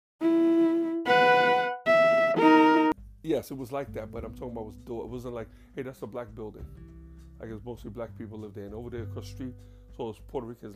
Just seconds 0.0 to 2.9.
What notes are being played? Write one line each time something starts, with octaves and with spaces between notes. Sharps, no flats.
E4
B4 F#5
E5
D#4 A#4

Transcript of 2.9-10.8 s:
yes, it was like that. But I'm talking about was door. It wasn't like, hey, that's a black building. I guess mostly black people live there, and over there across the street, so those Puerto Ricans